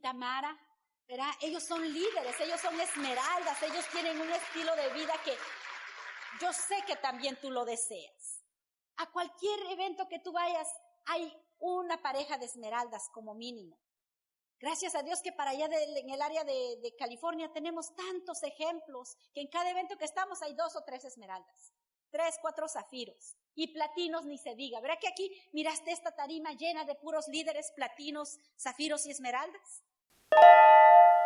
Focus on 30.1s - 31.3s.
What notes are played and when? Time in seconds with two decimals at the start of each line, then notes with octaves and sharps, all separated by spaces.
30.32 D#5
30.37 A5
30.42 F5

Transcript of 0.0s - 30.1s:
Tamara, ¿verdad? Ellos son líderes, ellos son esmeraldas, ellos tienen un estilo de vida que yo sé que también tú lo deseas. A cualquier evento que tú vayas, hay una pareja de esmeraldas como mínimo. Gracias a Dios que para allá en el área de, California tenemos tantos ejemplos que en cada evento que estamos hay dos o tres esmeraldas, tres, cuatro zafiros y platinos ni se diga. ¿Verdad que aquí miraste esta tarima llena de puros líderes platinos, zafiros y esmeraldas?